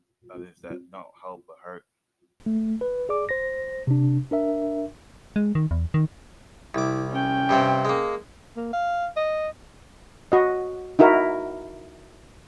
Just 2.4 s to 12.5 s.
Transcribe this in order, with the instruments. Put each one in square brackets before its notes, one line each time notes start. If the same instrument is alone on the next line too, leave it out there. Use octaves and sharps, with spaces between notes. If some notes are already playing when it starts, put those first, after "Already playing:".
[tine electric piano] A3
B4
G#4 D5 D6
C5 A#6
C3 D4
D4 A#4 E5
[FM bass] G#3
D#3
E2
D#3
[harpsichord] C2 D6 [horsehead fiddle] E4
[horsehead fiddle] C#4 G5
[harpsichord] G2 C3 C4
G#3 A#3
[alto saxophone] A#3
F5
D#5
[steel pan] F#4 D#5
D#4 E4 F#4 A#4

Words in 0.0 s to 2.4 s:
others that don't help but hurt,